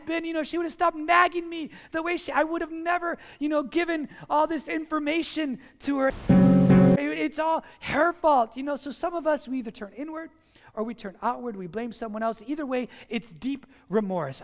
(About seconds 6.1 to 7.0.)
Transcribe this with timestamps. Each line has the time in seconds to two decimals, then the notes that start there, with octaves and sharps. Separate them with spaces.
6.29 C#3 F#3 C4
6.69 C#3 F#3 C4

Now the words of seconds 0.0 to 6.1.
been, you know, she would have stopped nagging me the way she, I would have never, you know, given all this information to her.